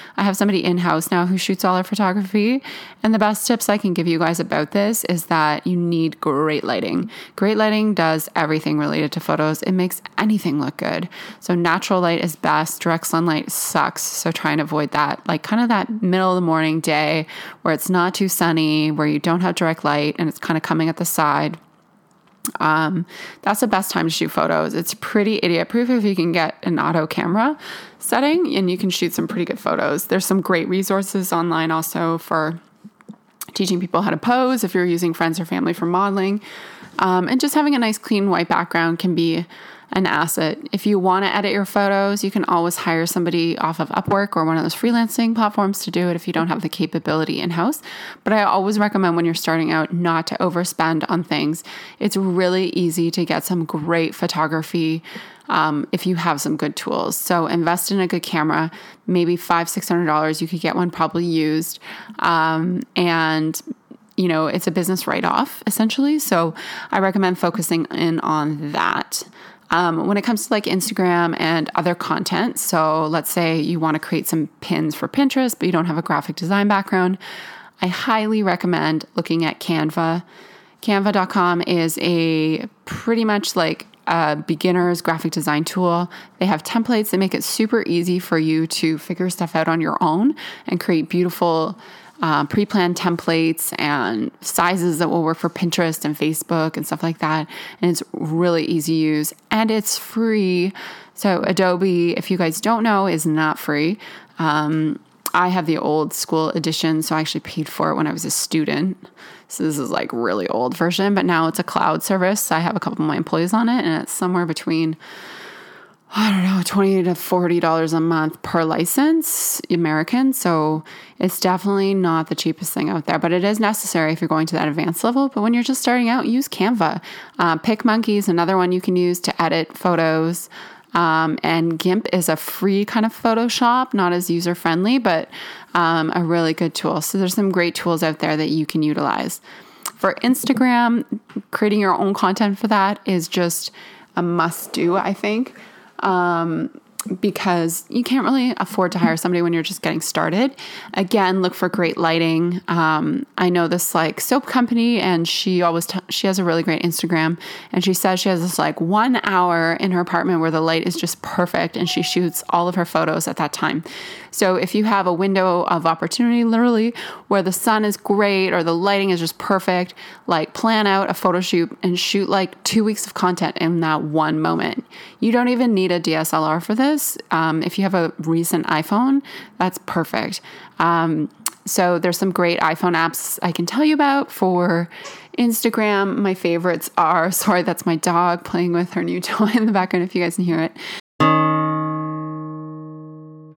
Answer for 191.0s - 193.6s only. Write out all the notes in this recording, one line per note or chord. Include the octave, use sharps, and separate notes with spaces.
D#3 C#4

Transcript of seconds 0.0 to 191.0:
I have somebody in house now who shoots all our photography. And the best tips I can give you guys about this is that you need great lighting. Great lighting does everything related to photos, it makes anything look good. So natural light is best, direct sunlight sucks. So try and avoid that. Like kind of that middle of the morning day where it's not too sunny, where you don't have direct light and it's kind of coming at the side. Um, that's the best time to shoot photos. It's pretty idiot proof if you can get an auto camera setting and you can shoot some pretty good photos. There's some great resources online also for teaching people how to pose if you're using friends or family for modeling. Um, and just having a nice clean white background can be an asset. If you want to edit your photos, you can always hire somebody off of Upwork or one of those freelancing platforms to do it if you don't have the capability in house. But I always recommend when you're starting out not to overspend on things. It's really easy to get some great photography. Um, if you have some good tools. So invest in a good camera, maybe five, six hundred dollars. You could get one probably used, um, and you know it's a business write off essentially. So I recommend focusing in on that. Um, when it comes to like Instagram and other content, so let's say you want to create some pins for Pinterest, but you don't have a graphic design background, I highly recommend looking at Canva. Canva.com is a pretty much like a beginner's graphic design tool. They have templates that make it super easy for you to figure stuff out on your own and create beautiful uh, pre planned templates and sizes that will work for Pinterest and Facebook and stuff like that. And it's really easy to use and it's free. So, Adobe, if you guys don't know, is not free. Um, I have the old school edition, so I actually paid for it when I was a student. So this is like really old version, but now it's a cloud service. I have a couple of my employees on it, and it's somewhere between I don't know, twenty to forty dollars a month per license, American. So it's definitely not the cheapest thing out there, but it is necessary if you're going to that advanced level. But when you're just starting out, use Canva. Uh, PicMonkey is another one you can use to edit photos. Um, and GIMP is a free kind of Photoshop, not as user friendly, but um, a really good tool. So there's some great tools out there that you can utilize. For Instagram, creating your own content for that is just a must do, I think um, because you can't really afford to hire somebody when you're just getting started. Again, look for great lighting. Um, I know this like soap company, and she always t- she has a really great Instagram, and she says she has this like one hour in her apartment where the light is just perfect, and she shoots all of her photos at that time. So if you have a window of opportunity, literally where the sun is great or the lighting is just perfect, like plan out a photo shoot and shoot like two weeks of content in that one moment. You don't even need a DSLR for this. Um, if you have a recent iPhone, that's perfect. Um, so there's some great iPhone apps I can tell you about for Instagram. My favorites are sorry, that's my dog playing with her new toy in the background. If you guys can hear it,